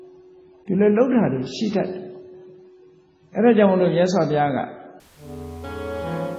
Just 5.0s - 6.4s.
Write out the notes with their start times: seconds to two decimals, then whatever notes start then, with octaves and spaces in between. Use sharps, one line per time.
5.17 E2 D3
5.63 G#2 C#4 A4
6.03 E3 F3 A#3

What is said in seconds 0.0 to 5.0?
ဒီလိုလှုပ်တာတွေရှိတတ်တယ်အဲ့ဒါကြောင့်မလို့မြတ်စွာဘုရားက